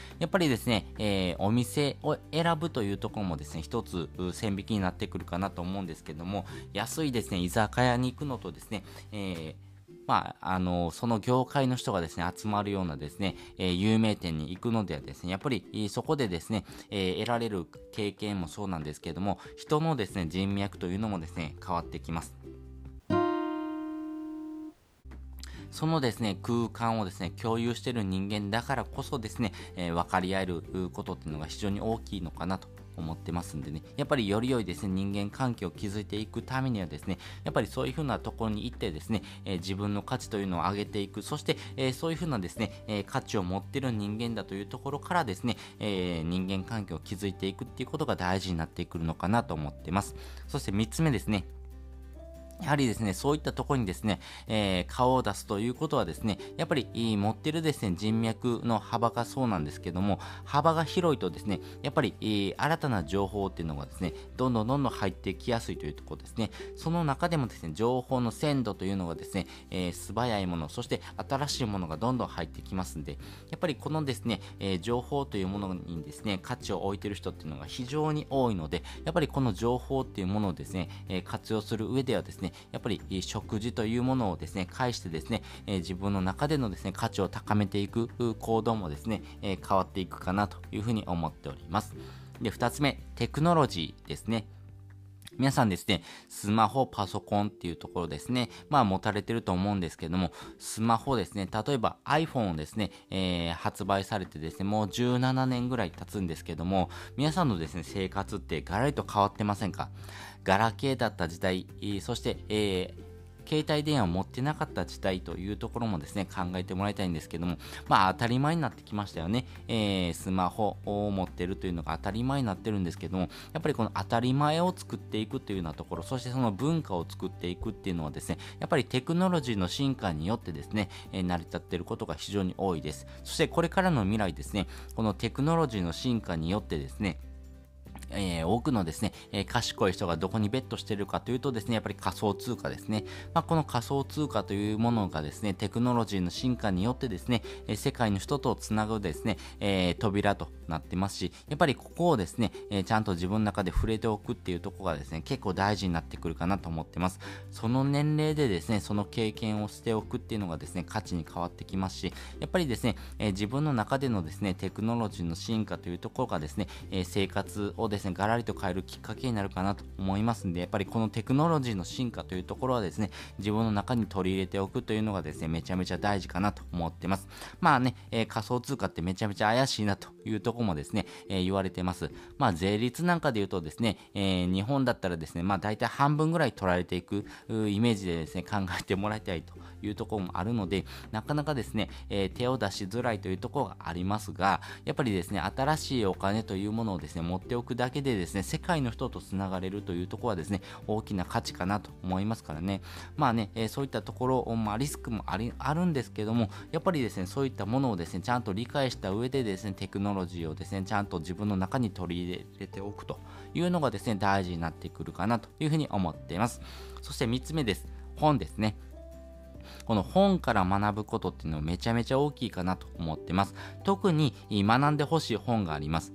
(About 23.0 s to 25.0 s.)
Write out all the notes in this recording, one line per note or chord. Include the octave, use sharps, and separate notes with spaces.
D#4 F4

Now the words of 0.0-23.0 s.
やっぱりですね、えー、お店を選ぶというところもですね、一つ線引きになってくるかなと思うんですけども、安いですね、居酒屋に行くのとですね、えーまあ、あの、その業界の人がですね、集まるようなですね、えー、有名店に行くのではですね、やっぱり、そこでですね、えー、得られる経験もそうなんですけれども、人のですね、人脈というのもですね、変わってきます。